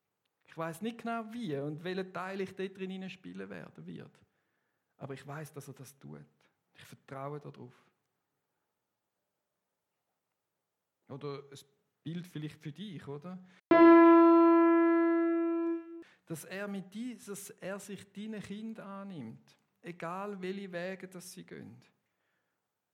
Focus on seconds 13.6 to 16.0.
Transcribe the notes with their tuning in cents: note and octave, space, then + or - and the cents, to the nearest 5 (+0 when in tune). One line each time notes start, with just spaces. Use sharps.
E4 +25